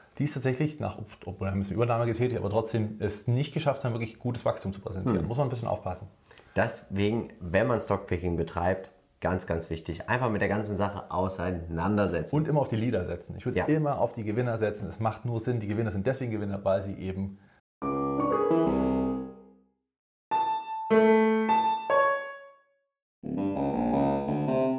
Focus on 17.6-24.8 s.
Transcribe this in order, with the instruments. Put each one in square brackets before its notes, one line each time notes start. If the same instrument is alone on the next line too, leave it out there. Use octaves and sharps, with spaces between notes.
[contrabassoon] C#2 [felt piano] D6
[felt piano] D4 C#6
G#4 A#4 B4
[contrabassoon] E3
C2
[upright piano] A5
A3
A5
C#5
[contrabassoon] D1
G2
C#2
A#1
C#2
D2
C3